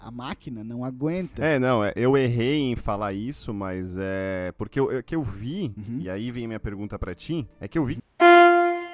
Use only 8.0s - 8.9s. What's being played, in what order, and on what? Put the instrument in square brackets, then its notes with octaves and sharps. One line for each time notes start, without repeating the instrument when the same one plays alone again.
[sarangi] F4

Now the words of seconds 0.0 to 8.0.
a máquina não aguenta. É, não, é, eu errei em falar isso, mas é. Porque o que eu vi, Uhum. e aí vem a minha pergunta pra ti, é que eu vi Uhum.